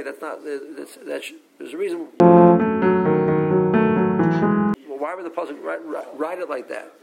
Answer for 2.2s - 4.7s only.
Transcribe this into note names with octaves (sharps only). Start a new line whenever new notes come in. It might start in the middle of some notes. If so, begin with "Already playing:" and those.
Already playing: F3 F#3 A3 C#4
A3
A3
F#3
D#3
D#3
F#3
A3
F#3
E3
G#3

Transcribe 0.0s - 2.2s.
That's not that's, that's there's a reason.